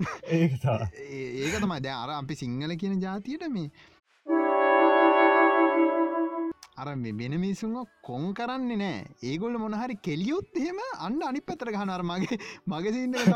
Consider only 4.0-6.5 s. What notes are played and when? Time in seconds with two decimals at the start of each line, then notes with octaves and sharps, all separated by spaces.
4.28 D4 E4 G4 C#5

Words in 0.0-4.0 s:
ඒක තමයි. ද අර අපි සිංහල කියන ජාතියට මේ